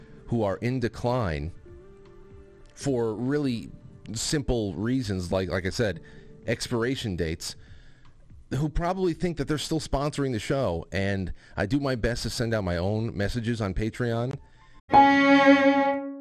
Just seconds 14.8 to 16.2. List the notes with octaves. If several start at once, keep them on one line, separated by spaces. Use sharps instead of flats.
C#4 G#5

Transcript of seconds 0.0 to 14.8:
who are in decline for really simple reasons like like I said expiration dates who probably think that they're still sponsoring the show. And I do my best to send out my own messages on Patreon